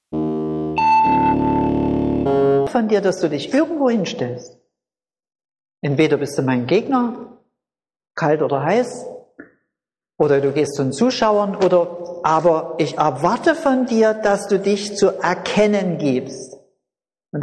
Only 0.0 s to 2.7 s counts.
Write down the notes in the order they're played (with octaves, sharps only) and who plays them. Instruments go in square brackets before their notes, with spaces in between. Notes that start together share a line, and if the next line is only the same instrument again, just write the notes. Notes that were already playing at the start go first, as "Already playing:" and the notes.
[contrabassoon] D#2
[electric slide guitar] A5
[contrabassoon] D1
C#3